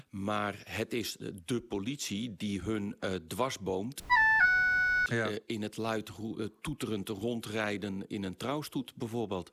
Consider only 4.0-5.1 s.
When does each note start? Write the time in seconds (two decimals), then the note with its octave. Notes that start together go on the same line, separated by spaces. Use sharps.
4.11 B5
4.16 A5
4.40 F#5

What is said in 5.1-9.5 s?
Ja. Uh, in het luid uh, toeterend rondrijden in een trouwstoet bijvoorbeeld.